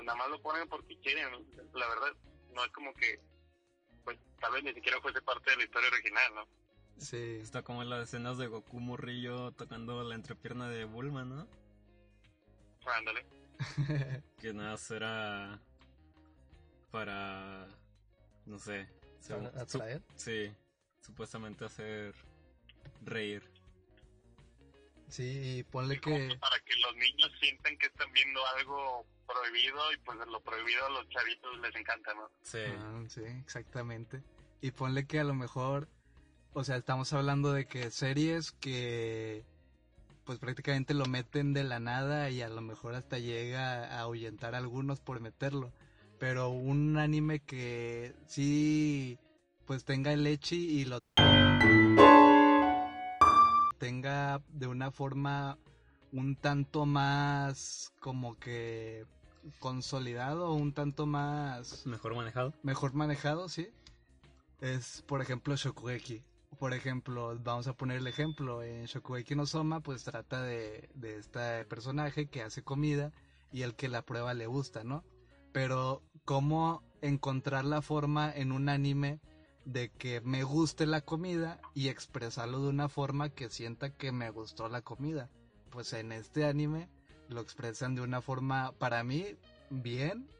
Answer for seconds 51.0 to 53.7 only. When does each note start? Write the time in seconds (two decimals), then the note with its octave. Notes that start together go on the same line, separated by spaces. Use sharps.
51.17 G1 G7
51.61 A2 B6
51.97 D4 G#4 B4 C#5 A5 C6
52.62 F#5
53.21 D6